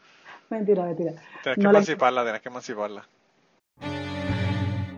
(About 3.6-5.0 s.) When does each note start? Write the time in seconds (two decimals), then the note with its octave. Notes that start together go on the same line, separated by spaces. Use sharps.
3.81 F#2 C#3 D4
4.29 G2 A#2